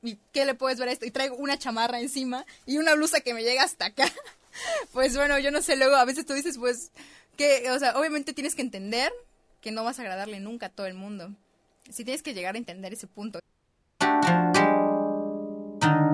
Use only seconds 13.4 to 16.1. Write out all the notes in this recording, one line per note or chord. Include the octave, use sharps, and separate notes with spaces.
A3 D4 F#4 G4
F3 D4 F#4
G3 G#3 G4
D3 D#3 D#4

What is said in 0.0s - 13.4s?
¿Y qué le puedes ver a esto? Y traigo una chamarra encima y una blusa que me llega hasta acá. pues bueno, yo no sé, luego a veces tú dices, pues, que, o sea, obviamente tienes que entender que no vas a agradarle nunca a todo el mundo. Sí tienes que llegar a entender ese punto.